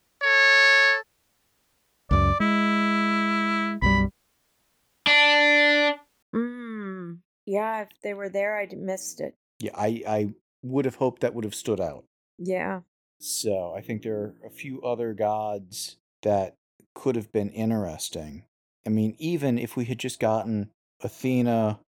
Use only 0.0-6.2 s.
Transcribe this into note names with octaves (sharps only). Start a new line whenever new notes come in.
A4 C#5
C#2 F#2 D5
G#3 E4
B1 F#2 G3 B5
D4